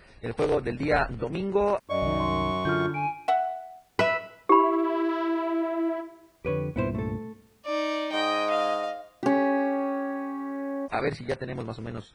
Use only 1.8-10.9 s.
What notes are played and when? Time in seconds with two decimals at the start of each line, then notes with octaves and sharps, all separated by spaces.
1.89 F#2 D5 D#5 C#6
2.02 C2 D#3
2.20 C6
2.65 D3 F4 F6 G6
2.94 G#5 D7
3.28 E5 F#5
3.99 B4 E5 B5
4.49 E4 G4 B5
6.45 F2 D3 G4 B4 C#5
6.76 C2 G2 A#2 B3 E4 C5
6.95 A3 A4
7.65 D#4 D5
8.12 G#2 G#3 D#5 G5
8.50 F5
9.23 C#4 G4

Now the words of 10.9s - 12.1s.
A ver si ya tenemos más o menos.